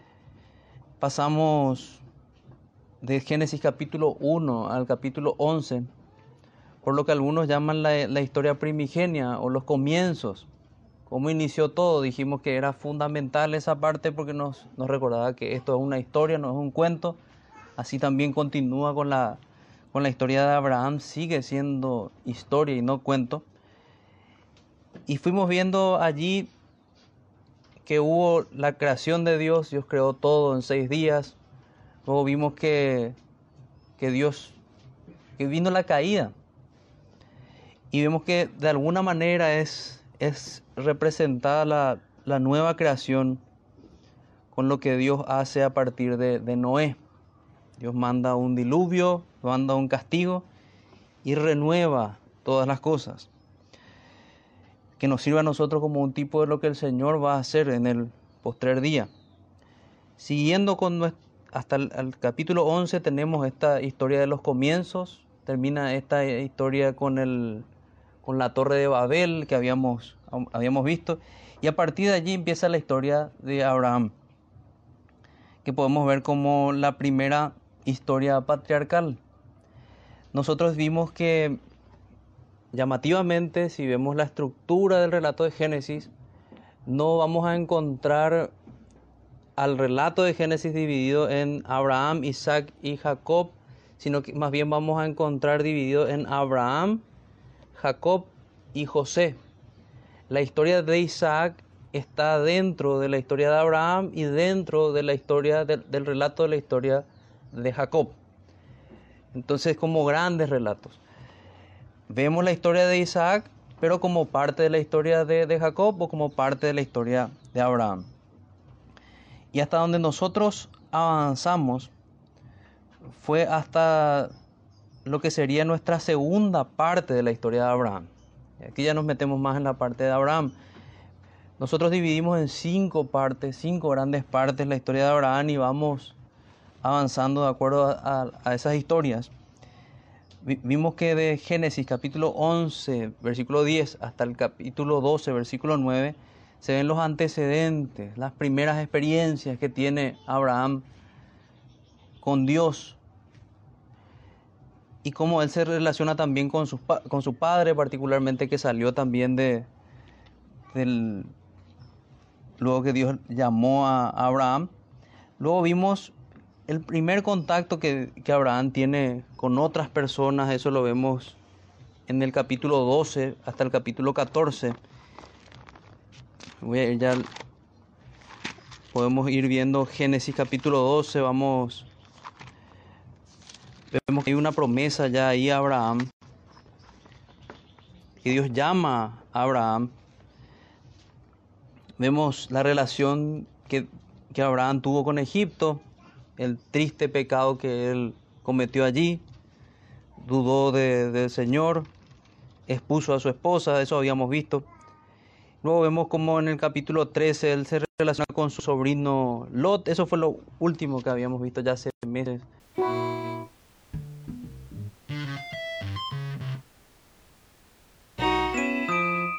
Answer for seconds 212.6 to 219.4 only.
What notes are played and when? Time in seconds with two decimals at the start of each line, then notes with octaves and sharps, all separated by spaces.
212.78 A#2 E4 F#4 B5
213.93 D3
214.28 B3
214.44 C2
214.71 G#2 G3
215.10 D3
215.25 C#3
215.37 F5
215.53 E5
215.81 G2
215.96 C6
216.12 C#3
216.41 C2
218.19 B1 D#4 F#4
218.54 B3 C#4 E4 D#7 E7
218.89 F3 D#6 D7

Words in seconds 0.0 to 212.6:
pasamos de Génesis capítulo 1 al capítulo 11 por lo que algunos llaman la, historia primigenia o los comienzos. Cómo inició todo, dijimos que era fundamental esa parte porque nos, nos recordaba que esto es una historia, no es un cuento. Así también continúa con la, con la historia de Abraham, sigue siendo historia y no cuento. Y fuimos viendo allí que hubo la creación de Dios, Dios creó todo en seis días. Luego vimos que, que Dios, que vino la caída, Y vemos que de alguna manera es, es representada la, la nueva creación con lo que Dios hace a partir de, de Noé. Dios manda un diluvio, manda un castigo y renueva todas las cosas. Que nos sirva a nosotros como un tipo de lo que el Señor va a hacer en el postrer día. Siguiendo con hasta el, capítulo 11 tenemos esta historia de los comienzos. Termina esta historia con, el, con la torre de Babel que habíamos, habíamos visto. Y a partir de allí empieza la historia de Abraham, que podemos ver como la primera historia patriarcal. Nosotros vimos que llamativamente, si vemos la estructura del relato de Génesis, no vamos a encontrar al relato de Génesis dividido en Abraham, Isaac y Jacob, sino que más bien vamos a encontrar dividido en Abraham, Jacob y José. La historia de Isaac está dentro de la historia de Abraham y dentro de la historia del relato de la historia de Jacob. Entonces, como grandes relatos. Vemos la historia de Isaac, pero como parte de la historia de, Jacob o como parte de la historia de Abraham. Y hasta donde nosotros avanzamos fue hasta lo que sería nuestra segunda parte de la historia de Abraham. Aquí ya nos metemos más en la parte de Abraham. Nosotros dividimos en cinco partes, cinco grandes partes la historia de Abraham y vamos avanzando de acuerdo a, esas historias. Vimos que de Génesis capítulo 11, versículo 10 hasta el capítulo 12, versículo 9, se ven los antecedentes, las primeras experiencias que tiene Abraham con Dios y cómo él se relaciona también con su, con su padre, particularmente que salió también de del luego que Dios llamó a Abraham. Luego vimos el primer contacto que, Abraham tiene con otras personas, eso lo vemos en el capítulo 12 hasta el capítulo 14. Voy a ir ya. Podemos ir viendo Génesis capítulo 12, vamos. Vemos que hay una promesa ya ahí a Abraham. Que Dios llama a Abraham. Vemos la relación que, que Abraham tuvo con Egipto el triste pecado que él cometió allí, dudó del Señor, expuso a su esposa, eso habíamos visto. Luego vemos como en el capítulo 13 él se relaciona con su sobrino Lot, eso fue lo último que habíamos visto ya hace meses,